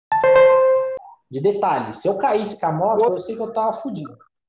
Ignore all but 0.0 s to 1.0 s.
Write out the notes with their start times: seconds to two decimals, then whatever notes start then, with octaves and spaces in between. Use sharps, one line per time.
0.12 A5
0.24 C5
0.36 C5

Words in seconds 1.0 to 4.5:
de detalhe. Se eu caísse com a moto, eu sei que eu tava fudido.